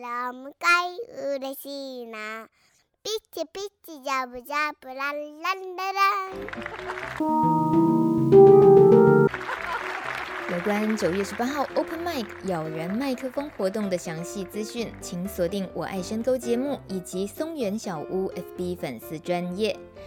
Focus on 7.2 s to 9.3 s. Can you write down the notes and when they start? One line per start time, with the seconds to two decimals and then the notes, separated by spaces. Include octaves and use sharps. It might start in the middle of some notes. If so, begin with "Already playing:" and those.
Already playing: D#4
7.29 A#3
7.43 E3
7.58 C#3
7.73 G3 E4
7.88 A#3
8.03 E3
8.18 C#3
8.32 A3 G4
8.47 D3 G#4
8.62 F3 G4
8.77 D3 A4
8.92 A3 A#4
9.07 D3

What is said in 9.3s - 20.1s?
有关九月十八号 Open Mic 咬人麦克风活动的详细资讯，请锁定我爱深沟节目以及松原小屋 FB 粉丝专业。